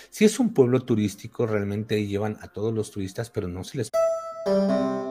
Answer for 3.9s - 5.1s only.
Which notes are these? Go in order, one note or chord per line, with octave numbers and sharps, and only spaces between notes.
E5
G3
C3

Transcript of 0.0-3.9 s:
Sí es un pueblo turístico, realmente llevan a todos los turistas, pero no se les